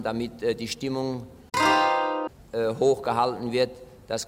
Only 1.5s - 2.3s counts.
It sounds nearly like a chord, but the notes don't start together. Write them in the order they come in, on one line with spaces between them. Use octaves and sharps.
B4 C5 D#4 F4 G4